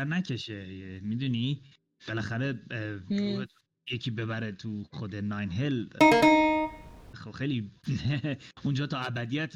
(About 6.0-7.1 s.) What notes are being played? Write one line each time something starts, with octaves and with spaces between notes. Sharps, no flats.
D#4
A#3
D#4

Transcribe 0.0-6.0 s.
نکشه. می‌دونی؟ بالاخره یکی ببره تو خود ناین هل.